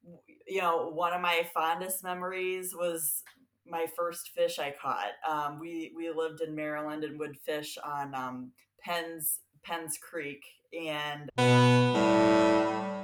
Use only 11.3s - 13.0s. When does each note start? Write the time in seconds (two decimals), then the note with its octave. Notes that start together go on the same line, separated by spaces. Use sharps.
11.38 B2 B3
11.94 A2 G3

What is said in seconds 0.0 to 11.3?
you know, one of my fondest memories was my first fish I caught. Um, we we lived in Maryland and would fish on um, Penn's Penn's Creek, and